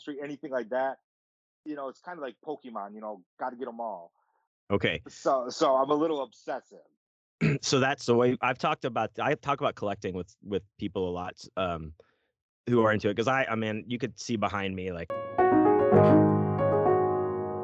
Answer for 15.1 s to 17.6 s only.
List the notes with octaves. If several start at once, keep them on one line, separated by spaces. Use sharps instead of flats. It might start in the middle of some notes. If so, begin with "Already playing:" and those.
Already playing: C#5
F#4
D#4
G#4
C#5
G#2 D#3 G#3 F#4
D#4
C#5
G#4
F#4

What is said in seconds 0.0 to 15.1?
street anything like that you know it's kind of like pokemon you know got to get them all okay so so i'm a little obsessive so that's the way I've talked about. I talk about collecting with with people a lot um, who are into it because I, I mean, you could see behind me like